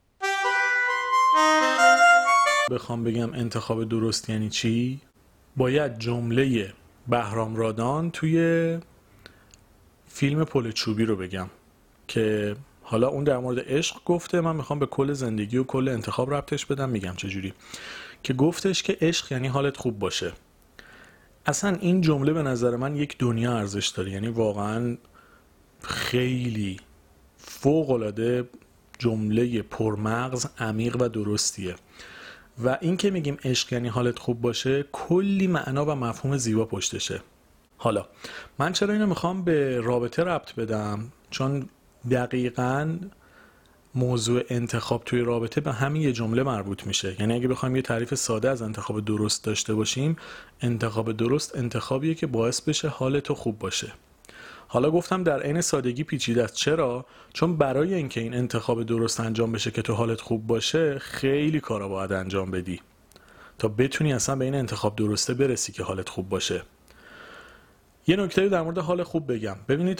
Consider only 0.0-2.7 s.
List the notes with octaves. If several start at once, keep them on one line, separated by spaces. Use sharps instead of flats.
G4
B4
C6
C6
D#4
C4
F5
F5
C#6
D5